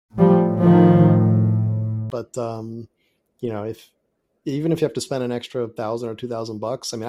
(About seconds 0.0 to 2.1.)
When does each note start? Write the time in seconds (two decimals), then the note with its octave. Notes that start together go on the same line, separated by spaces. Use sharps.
0.18 A2 F3 G3
0.63 D#3 F3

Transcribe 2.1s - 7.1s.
But um, you know, if even if you have to spend an extra thousand or two thousand bucks, I mean,